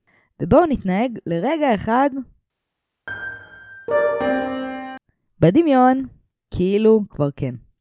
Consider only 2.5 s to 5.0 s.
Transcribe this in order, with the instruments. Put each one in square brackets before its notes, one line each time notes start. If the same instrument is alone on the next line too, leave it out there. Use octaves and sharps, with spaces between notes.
[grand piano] G6
[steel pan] A#4 D5
[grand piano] C4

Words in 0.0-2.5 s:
ובואו נתנהג לרגע אחד